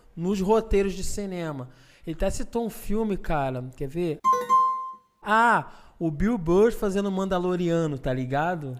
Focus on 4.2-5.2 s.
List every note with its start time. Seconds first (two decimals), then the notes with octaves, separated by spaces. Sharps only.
4.24 C6
4.33 B4
4.41 A#5
4.49 C6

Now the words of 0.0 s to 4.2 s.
nos roteiros de cinema. Ele até citou um filme, cara, quer ver?